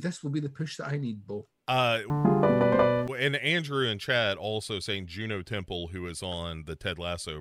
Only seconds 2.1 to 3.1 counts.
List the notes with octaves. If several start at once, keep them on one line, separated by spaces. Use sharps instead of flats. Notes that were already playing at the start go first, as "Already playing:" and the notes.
Already playing: D3
G3 F4 G#4
B4 D5
B2
B4 D5
B2 C5
B4 D5